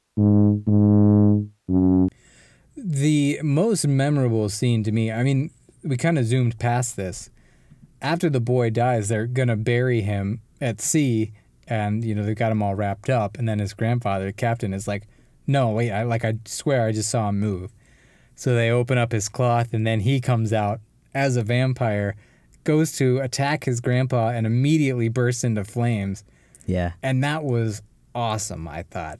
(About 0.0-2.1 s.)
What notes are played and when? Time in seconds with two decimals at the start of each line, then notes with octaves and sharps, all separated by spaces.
0.17 G#2
0.67 G#2
1.69 F#2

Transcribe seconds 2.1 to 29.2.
The most memorable scene to me, I mean, we kind of zoomed past this. After the boy dies, they're going to bury him at sea and, you know, they've got him all wrapped up. And then his grandfather, the captain, is like, no, wait, I, like, I swear I just saw him move. So they open up his cloth and then he comes out as a vampire, goes to attack his grandpa and immediately bursts into flames. Yeah, And that was awesome, I thought.